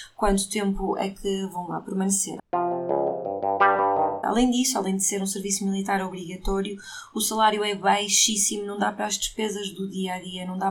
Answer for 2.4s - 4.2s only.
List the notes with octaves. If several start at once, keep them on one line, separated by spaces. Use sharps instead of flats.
C3 F3 F4
C3
C#2
C3
G2
G2
G2 G3 G4
G2
D#3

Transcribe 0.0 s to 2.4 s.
quanto tempo é que vão lá permanecer.